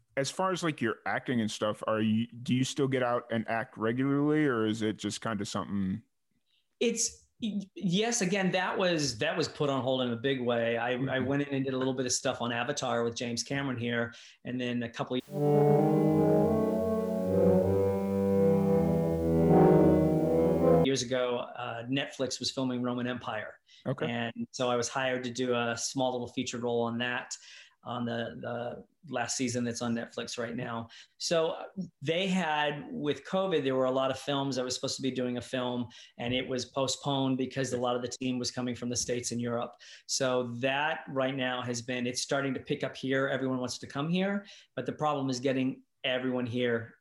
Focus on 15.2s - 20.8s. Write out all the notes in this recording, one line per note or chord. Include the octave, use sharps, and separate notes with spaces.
D3 G3
G3
G#3
D#3 G3
G#3
G3
F#2 G#3
F#2 A3
F#2 A3
G2
F3
F#3
G2 G3
G2
E3
E2
E2
G3
D#3 F#3
E2
E3
F#3
E3 C4
A#3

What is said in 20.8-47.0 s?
years ago, uh, Netflix was filming Roman Empire. Okay, And so I was hired to do a small little featured role on that. On the the last season that's on Netflix right now. So they had with COVID, there were a lot of films. I was supposed to be doing a film, and it was postponed because a lot of the team was coming from the states and Europe. So that right now has been it's starting to pick up here. Everyone wants to come here, but the problem is getting everyone here